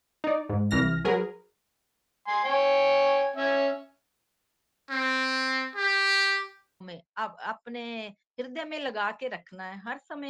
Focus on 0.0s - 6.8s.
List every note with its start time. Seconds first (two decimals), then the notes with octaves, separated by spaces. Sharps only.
0.24 D#4 D5
0.49 G#2
0.71 C2 E3 F6 A#6
1.05 F#3 G#4 A#4 B4
2.27 G#5 C6
2.45 C#5 G5 G#5
3.36 C#4 E5
4.90 C4
5.76 G4